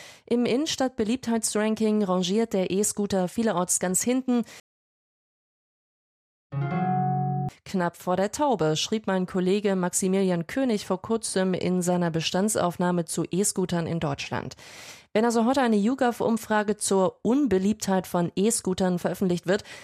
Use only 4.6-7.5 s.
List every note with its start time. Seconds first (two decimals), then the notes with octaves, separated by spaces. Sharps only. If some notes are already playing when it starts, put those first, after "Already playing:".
6.52 C#3
6.61 F4
6.71 F#3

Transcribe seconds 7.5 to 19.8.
knapp vor der Taube, schrieb mein Kollege Maximilian König vor kurzem in seiner Bestandsaufnahme zu E-Scootern in Deutschland. Wenn also heute eine YouGov-Umfrage zur Unbeliebtheit von E-Scootern veröffentlicht wird,